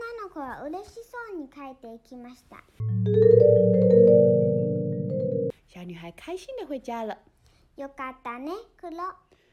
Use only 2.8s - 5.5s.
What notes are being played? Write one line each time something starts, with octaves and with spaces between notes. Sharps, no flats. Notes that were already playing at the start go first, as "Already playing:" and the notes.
Already playing: A2
F#3
B3 G#4
A4
A#2 A#4
B4
A#2 D5
F#3
F#3 C5
B4
A#3 A#4
C5
C3 D5
D#3
B3
D4
D3
G3
A#3 C5
B4
C#4 A#4